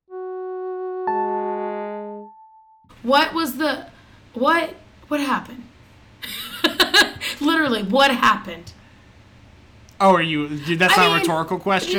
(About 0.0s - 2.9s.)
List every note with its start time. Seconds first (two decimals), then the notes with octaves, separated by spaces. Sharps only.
0.10 F#4
1.07 G#3 A5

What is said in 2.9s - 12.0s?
What was the? What? What happened? Literally, what happened? Oh, are you? That's I not a rhetorical question.